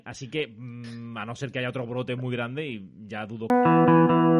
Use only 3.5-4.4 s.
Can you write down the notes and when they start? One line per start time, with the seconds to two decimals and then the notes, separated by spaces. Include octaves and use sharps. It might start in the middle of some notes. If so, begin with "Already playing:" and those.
Already playing: B3
3.65 E3
3.88 E3
4.09 E3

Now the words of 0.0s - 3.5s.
Así que, mm, a no ser que haya otro brote muy grande, y ya dudo